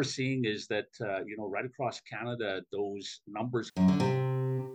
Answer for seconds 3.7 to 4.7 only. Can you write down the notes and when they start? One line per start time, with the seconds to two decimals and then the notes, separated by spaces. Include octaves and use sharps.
3.76 F#2
3.88 D3
4.00 C3